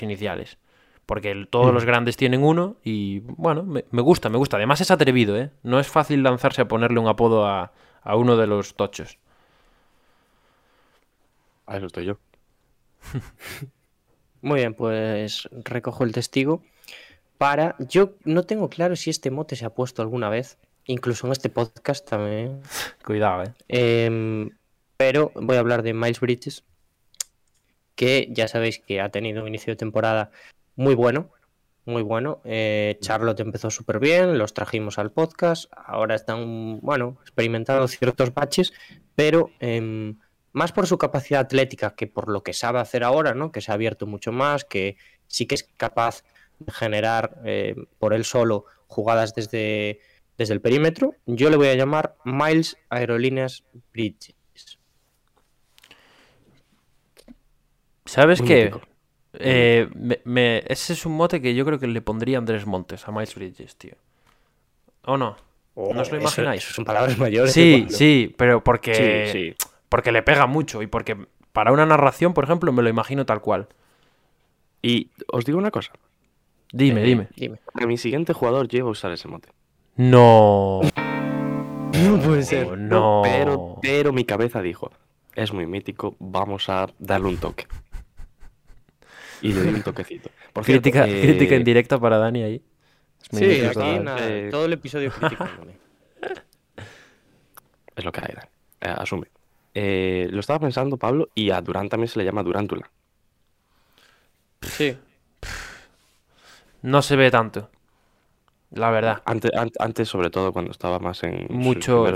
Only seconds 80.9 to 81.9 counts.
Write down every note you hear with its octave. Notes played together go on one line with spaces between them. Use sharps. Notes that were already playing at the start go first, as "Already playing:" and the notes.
D3 A3 C4 A#4